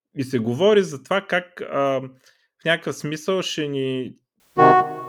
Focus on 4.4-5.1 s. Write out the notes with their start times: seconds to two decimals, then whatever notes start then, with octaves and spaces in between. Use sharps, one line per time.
4.58 C3 D#3 F#4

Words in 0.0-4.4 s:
И се говори за това как а, в някакъв смисъл ще ни